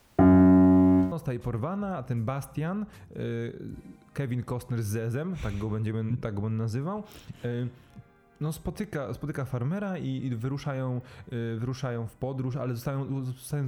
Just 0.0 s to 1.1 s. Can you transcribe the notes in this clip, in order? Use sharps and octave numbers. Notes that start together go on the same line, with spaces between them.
F#2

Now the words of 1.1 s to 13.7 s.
zostaje porwana, a ten Bastian, e, Kevin Costner z Zezem, tak go będziemy, tak go będę nazywał, no spotyka, spotyka farmera i, i wyruszają, y, wyruszają w podróż, ale zostają, zostają